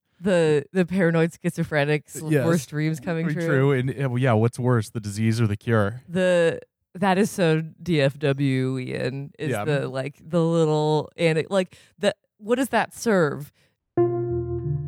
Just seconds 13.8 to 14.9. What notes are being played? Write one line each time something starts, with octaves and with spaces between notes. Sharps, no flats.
B2 F4
E2
D3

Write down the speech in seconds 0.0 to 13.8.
The the paranoid schizophrenics Yes. worst dreams coming Very true. And well, yeah, what's worse, the disease or the cure? the that is so DFW Ian is Yeah. the like the little and like the what does that serve?